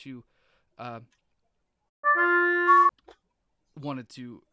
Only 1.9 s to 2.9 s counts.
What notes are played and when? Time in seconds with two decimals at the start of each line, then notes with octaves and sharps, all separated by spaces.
2.05 D5
2.17 F4
2.68 C#6